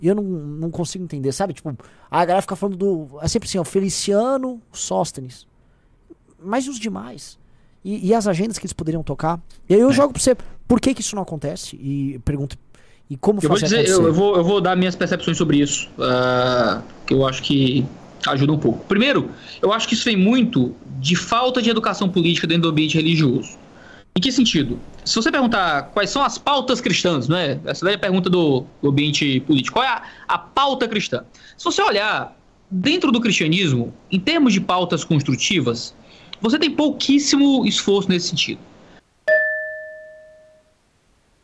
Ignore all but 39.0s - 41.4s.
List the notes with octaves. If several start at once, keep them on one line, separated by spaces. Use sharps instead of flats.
D#5 A6